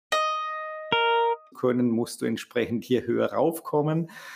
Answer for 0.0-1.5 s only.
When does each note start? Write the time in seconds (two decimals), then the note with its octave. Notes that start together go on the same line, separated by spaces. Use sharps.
0.12 D#5
0.92 A#4